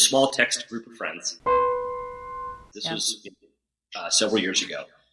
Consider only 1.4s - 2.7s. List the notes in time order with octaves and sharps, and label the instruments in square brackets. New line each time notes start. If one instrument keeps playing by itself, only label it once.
[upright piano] B4 C6